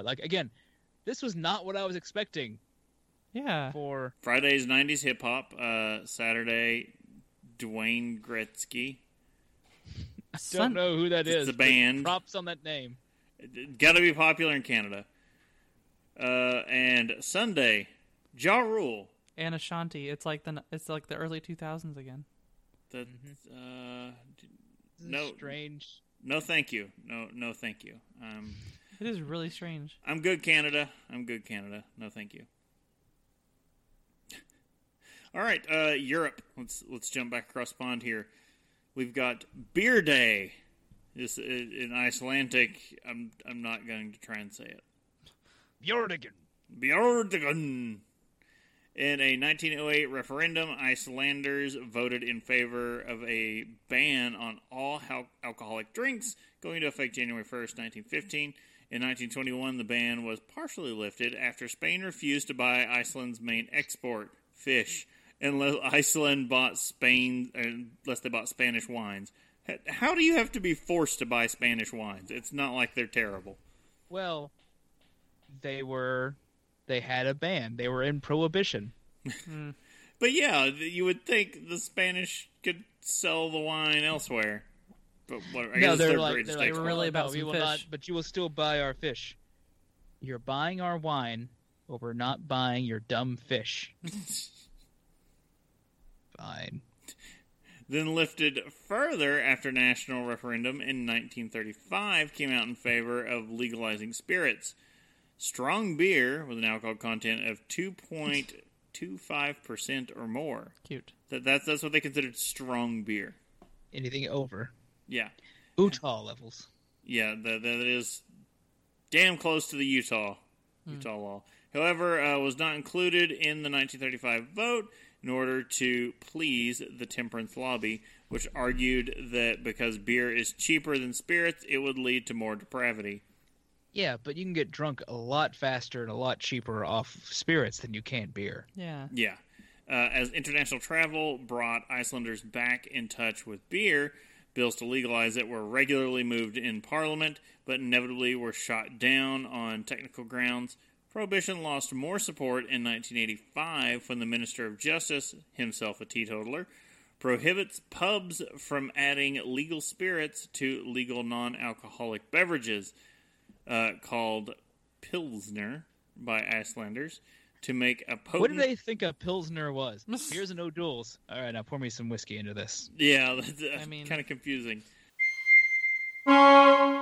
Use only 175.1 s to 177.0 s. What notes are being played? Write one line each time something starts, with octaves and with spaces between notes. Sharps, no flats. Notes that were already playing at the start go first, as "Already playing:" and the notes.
C7
C#4 C6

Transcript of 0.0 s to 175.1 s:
Like again, this was not what I was expecting Yeah, for. Friday's '90s hip hop. Uh, Saturday, Dwayne Gretzky. I Don't know who that It's is. a band. Props on that name. Got to be popular in Canada. Uh, and Sunday, Ja Rule. and Ashanti. It's like the it's like the early 2000s again. The, Mm-hmm. uh, d- This No. strange. No, thank you. No, no, thank you. Um, It is really strange. I'm good, Canada. I'm good, Canada. No, thank you. All right, uh, Europe. Let's let's jump back across the pond here. We've got Beer Day. This uh, in Icelandic. I'm I'm not going to try and say it. Bjordigan. Bjordagun. In a 1908 referendum, Icelanders voted in favor of a ban on all hal- alcoholic drinks going into effect January 1st, 1915. In 1921, the ban was partially lifted after Spain refused to buy Iceland's main export, fish, unless Iceland bought Spain, unless they bought Spanish wines. How do you have to be forced to buy Spanish wines? It's not like they're terrible. Well, they were. They had a ban. They were in prohibition. But yeah, you would think the Spanish could sell the wine elsewhere. But what, I no, guess they're their like, they're like export. really about we will fish." not, but you will still buy our fish. You're buying our wine, but we're not buying your dumb fish. Fine. then lifted further after national referendum in 1935 came out in favor of legalizing spirits. Strong beer with an alcohol content of 2.25% or more. Cute. That, that's, that's what they considered strong beer. Anything over Yeah. Utah levels. Yeah, that, that is damn close to the Utah Utah law. However, uh, was not included in the 1935 vote in order to please the temperance lobby, which argued that because beer is cheaper than spirits, it would lead to more depravity. Yeah, but you can get drunk a lot faster and a lot cheaper off spirits than you can beer. Yeah. Yeah. Uh, as international travel brought Icelanders back in touch with beer, bills to legalize it were regularly moved in Parliament, but inevitably were shot down on technical grounds. Prohibition lost more support in 1985 when the Minister of Justice, himself a teetotaler, prohibits pubs from adding legal spirits to legal non alcoholic beverages uh, called Pilsner by Icelanders to make a potent. What did they think a pilsner was? Here's an O'Doul's. All right, now pour me some whiskey into this. Yeah, that's I mean- kind of confusing.